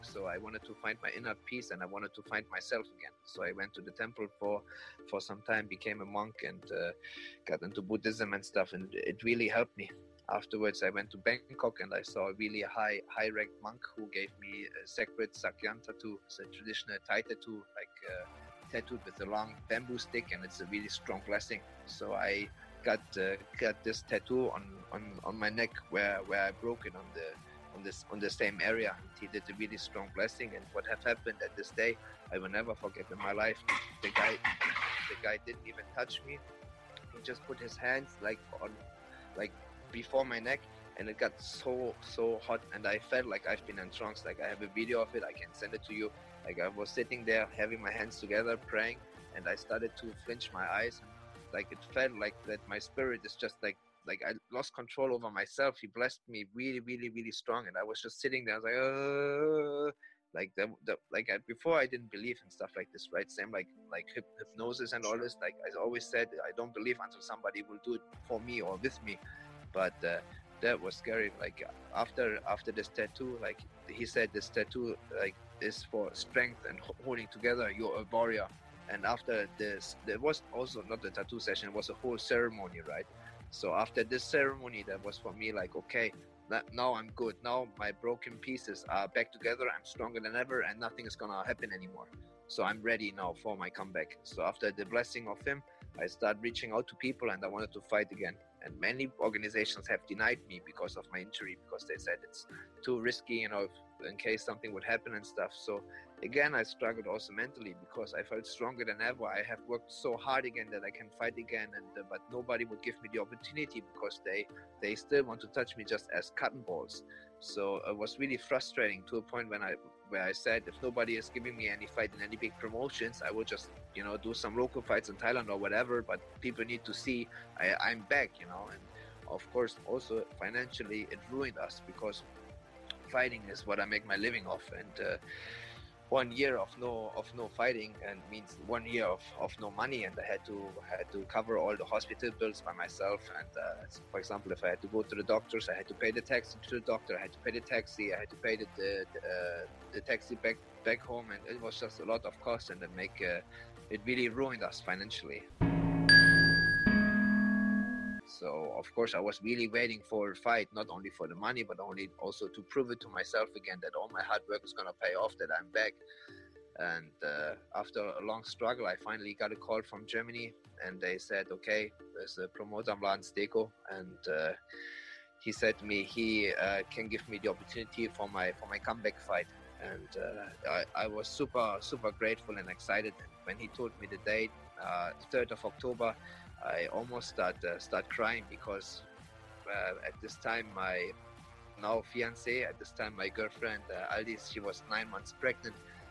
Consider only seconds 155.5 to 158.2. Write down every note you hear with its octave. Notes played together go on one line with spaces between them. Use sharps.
D1 E3 C#4
G#6
G#3 B3